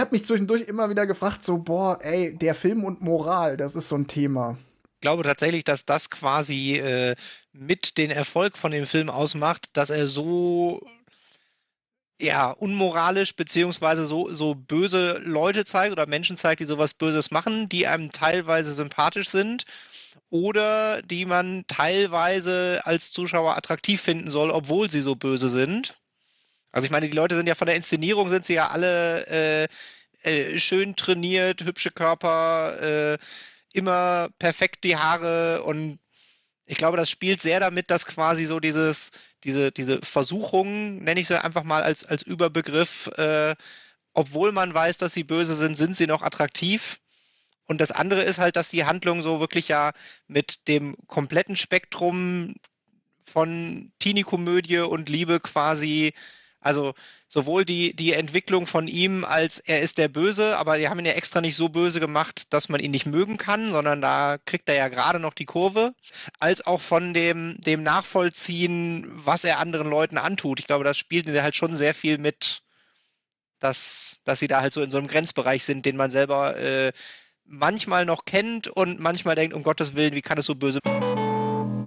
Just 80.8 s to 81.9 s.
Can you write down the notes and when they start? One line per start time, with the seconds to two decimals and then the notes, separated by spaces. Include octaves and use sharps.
80.86 B2 G#3 D4 C#5
81.02 B4
81.17 A4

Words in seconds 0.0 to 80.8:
habe mich zwischendurch immer wieder gefragt, so, boah, ey, der Film und Moral, das ist so ein Thema. Ich glaube tatsächlich, dass das quasi äh, mit den Erfolg von dem Film ausmacht, dass er so ja, unmoralisch beziehungsweise so, so böse Leute zeigt oder Menschen zeigt, die sowas Böses machen, die einem teilweise sympathisch sind oder die man teilweise als Zuschauer attraktiv finden soll, obwohl sie so böse sind. Also ich meine, die Leute sind ja von der Inszenierung sind sie ja alle äh, äh, schön trainiert, hübsche Körper, äh, immer perfekt die Haare und ich glaube, das spielt sehr damit, dass quasi so dieses, diese, diese Versuchung, nenne ich sie einfach mal als, als Überbegriff, äh, obwohl man weiß, dass sie böse sind, sind sie noch attraktiv. Und das andere ist halt, dass die Handlung so wirklich ja mit dem kompletten Spektrum von Teenie-Komödie und Liebe quasi also sowohl die, die Entwicklung von ihm als er ist der Böse, aber die haben ihn ja extra nicht so böse gemacht, dass man ihn nicht mögen kann, sondern da kriegt er ja gerade noch die Kurve, als auch von dem, dem Nachvollziehen, was er anderen Leuten antut. Ich glaube, das spielt halt schon sehr viel mit, dass, dass sie da halt so in so einem Grenzbereich sind, den man selber äh, manchmal noch kennt und manchmal denkt, um Gottes Willen, wie kann es so böse